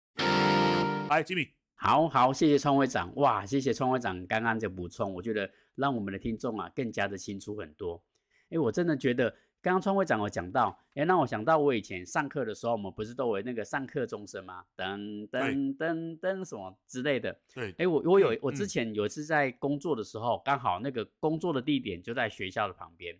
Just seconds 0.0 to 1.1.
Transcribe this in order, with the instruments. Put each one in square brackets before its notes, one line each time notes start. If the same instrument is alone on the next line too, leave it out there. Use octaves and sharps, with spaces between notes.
[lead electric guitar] F2 F3 [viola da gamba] D3 G3 [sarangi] A#4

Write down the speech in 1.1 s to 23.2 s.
来，Jimmy，好好，谢谢创会长，哇，谢谢创会长刚刚的补充，我觉得让我们的听众啊更加的清楚很多。诶，我真的觉得。刚刚川会长有讲到，哎，让我想到我以前上课的时候，我们不是都有那个上课钟声吗？噔噔噔噔什么之类的。对，哎，我我有我之前有一次在工作的时候，刚好那个工作的地点就在学校的旁边。